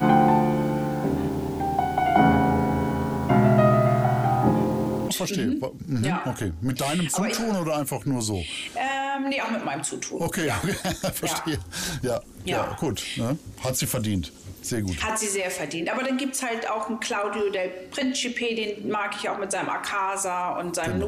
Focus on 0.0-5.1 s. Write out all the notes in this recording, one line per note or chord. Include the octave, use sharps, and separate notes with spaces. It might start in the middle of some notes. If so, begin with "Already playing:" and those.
Already playing: D2 D3 F3 F#5
G5
A5
E1 D#2 C#3
G5
F#5
F#5
F5
F1 E2 C#3 F#5
C#2 B2 F5
E5
D#5
E5
F5
F#5
G5
F1 D#2 D3 F3 G#5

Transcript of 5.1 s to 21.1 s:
Ah, verstehe. Mhm. Mhm. Ja. Okay. Mit deinem Zutun ich, oder einfach nur so? Ähm, nee, auch mit meinem Zutun. Okay, ja. verstehe. Ja. Ja, gut. Ne? Hat sie verdient. Sehr gut. Hat sie sehr verdient. Aber dann gibt es halt auch einen Claudio del Principe, den mag ich auch mit seinem Akasa und seinem Genau.